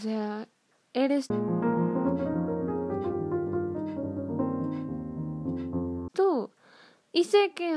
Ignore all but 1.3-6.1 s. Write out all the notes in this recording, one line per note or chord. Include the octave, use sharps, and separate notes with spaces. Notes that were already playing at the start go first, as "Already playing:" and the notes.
Already playing: A#2 G#3
F3
A#3
F3
C4
F2 C#4
C#4
D#4
F3
A#4
F2
G#4
G2 G4
F4
G4
D#3
F4
G2
F4
G2 D#4
C#4
G2
C#4
D#3 A#3
C4
D#3
D#2
D#3
F2
F2